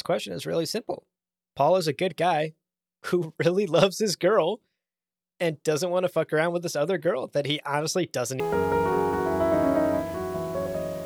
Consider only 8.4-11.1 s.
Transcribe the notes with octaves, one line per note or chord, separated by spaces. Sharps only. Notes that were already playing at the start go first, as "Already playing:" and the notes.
Already playing: E3 G#4
F#2 A#4
E3 A#4
F#4
F#2 G#4
E3 F#4
E4
F#2
E4
E3 D#4
C#4
F#2 D#4
E3 E4
F#2 F#4
E3 E4
F#2 C#5
C#5
E3 D#5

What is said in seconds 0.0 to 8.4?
question is really simple. Paul is a good guy who really loves his girl and doesn't want to fuck around with this other girl that he honestly doesn't